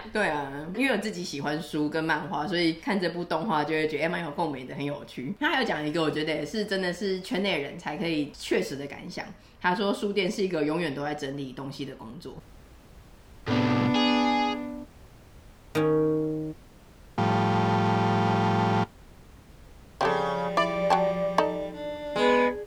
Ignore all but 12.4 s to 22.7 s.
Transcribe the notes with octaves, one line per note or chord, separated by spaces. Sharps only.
A2 C3 B3 D4
G#4
D#3 C#4
A2 F3 G3
C#3 F3 G3 C4 G4 A4
E4 D5
F#3 G5 A5
D#4 A4
D4
G#3 B3